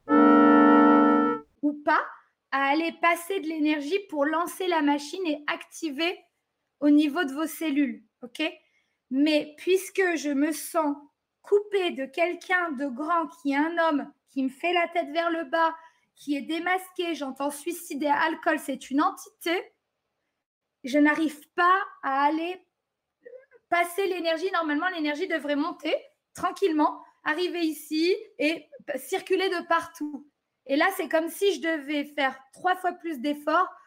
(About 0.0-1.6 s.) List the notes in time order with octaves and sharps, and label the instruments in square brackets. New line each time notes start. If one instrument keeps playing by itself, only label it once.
[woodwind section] C#3 A3 B3 D4 A4 A#4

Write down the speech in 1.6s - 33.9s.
ou pas à aller passer de l'énergie pour lancer la machine et activer au niveau de vos cellules. OK? Mais puisque je me sens coupée de quelqu'un de grand qui est un homme qui me fait la tête vers le bas, qui est démasqué, j'entends suicide et alcool, c'est une entité je n'arrive pas à aller passer l'énergie. Normalement, l'énergie devrait monter tranquillement, arriver ici et circuler de partout. Et là, c'est comme si je devais faire trois fois plus d'efforts